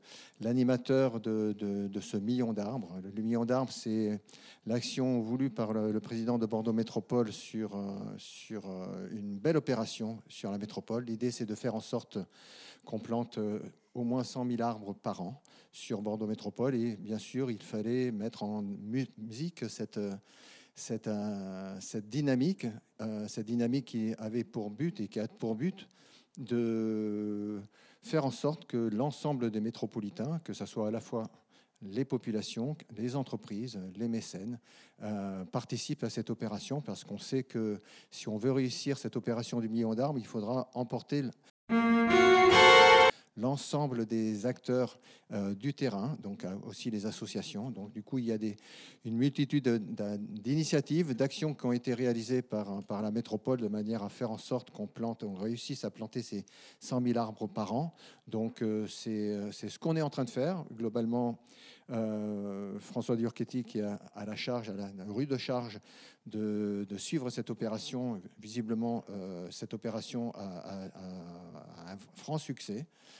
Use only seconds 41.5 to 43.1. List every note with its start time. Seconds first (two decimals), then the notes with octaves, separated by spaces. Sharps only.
41.70 A#3
42.07 F4 F#4
42.51 A4 A#4 C5 F#5 C#6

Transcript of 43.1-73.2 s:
l'ensemble des acteurs euh, du terrain, donc euh, aussi les associations. Donc du coup, il y a une multitude d'initiatives, d'actions qui ont été réalisées par, la métropole de manière à faire en sorte qu'on réussisse à planter ces 100 000 arbres par an. Donc c'est ce qu'on est en train de faire. Globalement, François Durchetti qui a à la charge, à la, rue de charge, de, suivre cette opération. Visiblement, euh, cette opération a, un franc succès.